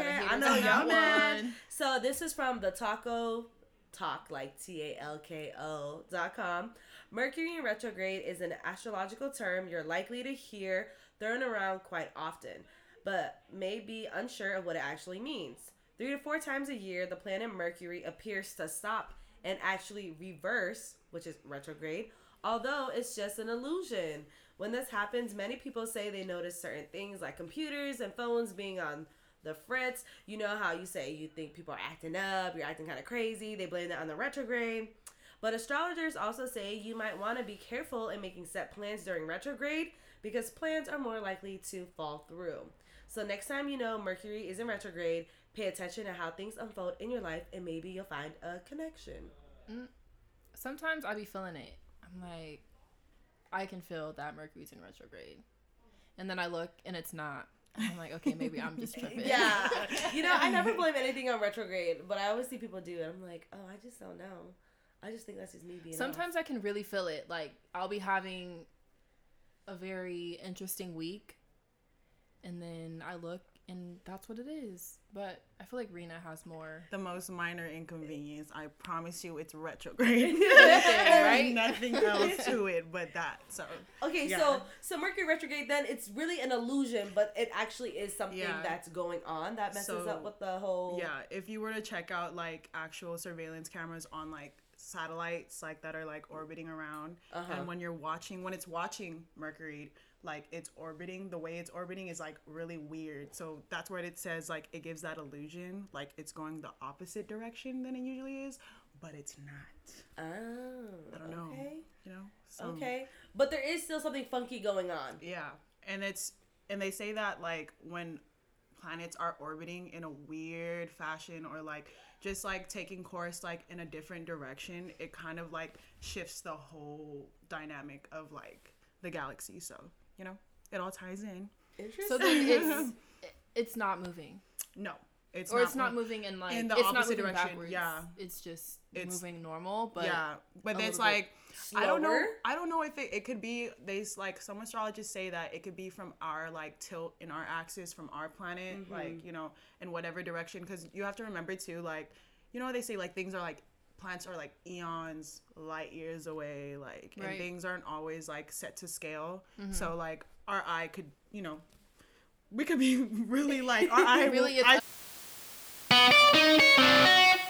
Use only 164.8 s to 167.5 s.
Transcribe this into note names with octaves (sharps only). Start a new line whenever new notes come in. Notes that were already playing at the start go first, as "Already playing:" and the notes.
B3
D5
D#4
C#5
C4 D4
F#4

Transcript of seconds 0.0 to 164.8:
of Okay, haters I know y'all mad. So this is from the Taco Talk, like T A L K O dot com. Mercury in retrograde is an astrological term you're likely to hear thrown around quite often, but may be unsure of what it actually means. Three to four times a year, the planet Mercury appears to stop and actually reverse, which is retrograde, although it's just an illusion. When this happens, many people say they notice certain things like computers and phones being on the Fritz. You know how you say you think people are acting up, you're acting kind of crazy. They blame that on the retrograde. But astrologers also say you might want to be careful in making set plans during retrograde because plans are more likely to fall through. So next time you know Mercury is in retrograde, pay attention to how things unfold in your life and maybe you'll find a connection. Mm, sometimes I be feeling it. I'm like, I can feel that Mercury's in retrograde. And then I look and it's not. I'm like, okay, maybe I'm just tripping. Yeah. you know, I never blame anything on retrograde, but I always see people do it. I'm like, oh, I just don't know. I just think that's just me being Sometimes I can really feel it. Like I'll be having a very interesting week, and then I look and that's what it is. But I feel like Rena has more. The most minor inconvenience. I promise you, it's retrograde. right? Nothing else to it but that. So Okay, Yeah. so so Mercury retrograde then it's really an illusion, but it actually is something Yeah. that's going on that messes So, up with the whole yeah, if you were to check out like actual surveillance cameras on like satellites like that are like orbiting around, Uh-huh. and when you're watching, when it's watching Mercury, like it's orbiting, the way it's orbiting is like really weird. So that's what it says. Like it gives that illusion, like it's going the opposite direction than it usually is, but it's not. Oh, I don't know. Okay. You know. So, Okay. But there is still something funky going on. Yeah, and it's and they say that like when planets are orbiting in a weird fashion or like just like taking course like in a different direction, it kind of like shifts the whole dynamic of like the galaxy. So you know, it all ties in. Interesting. So then it's it's not moving, No, it's or not it's not mo- moving in like in the it's opposite direction, backwards. yeah. it's just It's- moving normal. But yeah, but it's like I don't know. I don't know if it, it could be. They like some astrologists say that it could be from our like tilt in our axis from our planet, Mm-hmm. like you know, in whatever direction. Because you have to remember too, like you know, they say like things are like planets are like eons, light years away, like Right. and things aren't always like set to scale. Mm-hmm. So like our eye could, you know. We could be really like our eye. Really, it's eyes